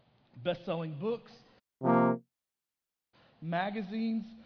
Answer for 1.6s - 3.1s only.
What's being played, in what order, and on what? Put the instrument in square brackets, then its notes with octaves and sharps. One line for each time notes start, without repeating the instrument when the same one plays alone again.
[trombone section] C3 F3 A#3